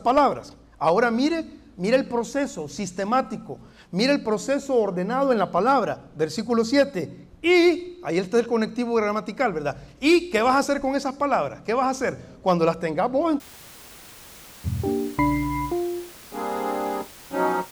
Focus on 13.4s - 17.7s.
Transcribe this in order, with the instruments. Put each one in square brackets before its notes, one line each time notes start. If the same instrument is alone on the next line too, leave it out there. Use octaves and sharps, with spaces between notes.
[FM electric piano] E2 G2 B2
A#3 D4 G4
A#1 C#3 D4 B5 C7
F4
[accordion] G3 A#3 C4 D4 G#4
B2 F3 F#3 C#4 D#4